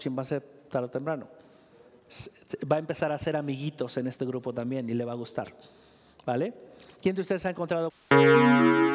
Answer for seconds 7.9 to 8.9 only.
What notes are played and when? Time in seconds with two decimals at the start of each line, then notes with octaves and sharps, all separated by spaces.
8.11 C#3 A#4
8.34 B3
8.59 E4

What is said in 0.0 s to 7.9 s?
chimpancé tarde o temprano? Va a empezar a ser amiguitos en este grupo también y le va a gustar. ¿Vale? ¿Quién de ustedes ha encontrado